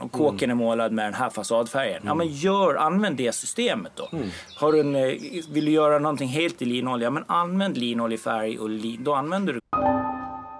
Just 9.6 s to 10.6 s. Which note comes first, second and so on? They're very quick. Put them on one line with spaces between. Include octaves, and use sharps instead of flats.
D#6 D5 G5 A5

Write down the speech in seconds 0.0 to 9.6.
Och kåken Mm. är målad med den här fasadfärgen. Ja men gör, använd det systemet då. Mm. Har du en, eh, vill du göra någonting helt i linolja, men använd linoljefärg och lin, då använder du